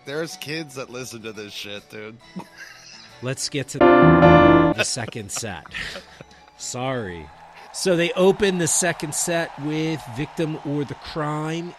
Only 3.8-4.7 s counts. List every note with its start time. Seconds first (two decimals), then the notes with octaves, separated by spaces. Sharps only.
3.81 C3 D4 F4
4.02 E2
4.22 F1 D4 F4
4.43 E3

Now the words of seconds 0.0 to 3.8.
there's kids that listen to this shit, dude. Let's get to